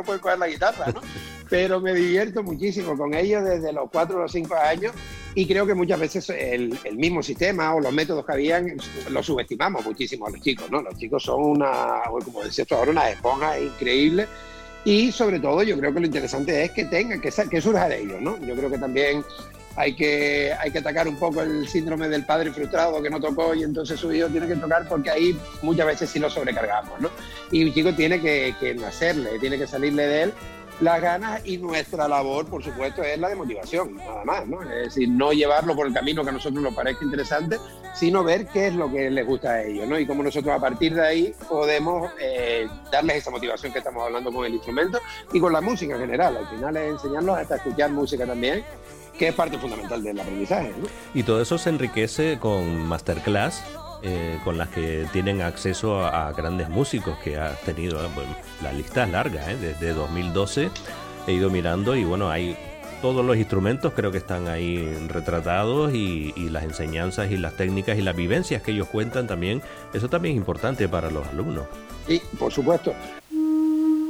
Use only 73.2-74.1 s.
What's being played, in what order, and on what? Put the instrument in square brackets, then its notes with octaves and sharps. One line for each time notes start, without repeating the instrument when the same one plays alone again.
[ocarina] D#4